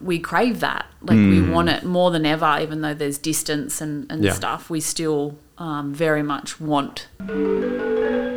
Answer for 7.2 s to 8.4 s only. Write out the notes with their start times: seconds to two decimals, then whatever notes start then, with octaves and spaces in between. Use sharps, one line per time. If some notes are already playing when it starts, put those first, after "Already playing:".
Already playing: G3
7.29 A4
7.34 D4
7.45 G4
7.57 B3
7.62 B4
7.79 B3 A4
7.97 B4
8.02 B3 C#5
8.13 B4